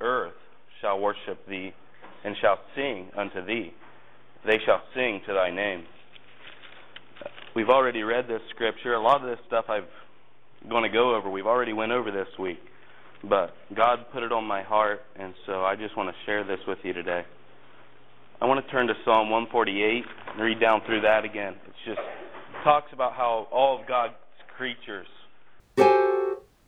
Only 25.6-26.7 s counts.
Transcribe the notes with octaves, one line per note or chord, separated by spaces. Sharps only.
F#4 G4 A4 C5 G5 G#5